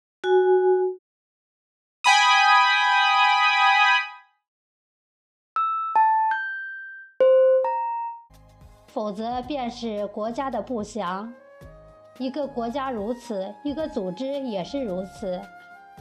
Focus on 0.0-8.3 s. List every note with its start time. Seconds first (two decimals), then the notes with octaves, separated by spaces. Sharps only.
0.24 F#4 G#5
2.04 G5 G#5 B5 D#6
5.56 E6
5.96 A5
6.31 G6
7.20 C5
7.64 A#5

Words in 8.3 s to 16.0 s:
否则便是国家的不祥。”一个国家如此，一个组织也是如此。